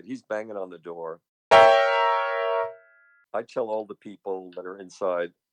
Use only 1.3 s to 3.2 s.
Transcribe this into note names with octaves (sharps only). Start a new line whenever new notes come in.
A#4 C#5 E5 G5